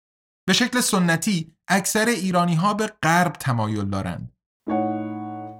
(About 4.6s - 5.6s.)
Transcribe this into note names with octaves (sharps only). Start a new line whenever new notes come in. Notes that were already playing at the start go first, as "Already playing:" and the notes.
A2 D#4 C#5 F#5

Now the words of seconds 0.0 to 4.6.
به شکل سنتی اکثر ایرانی ها به غرب تمایل دارند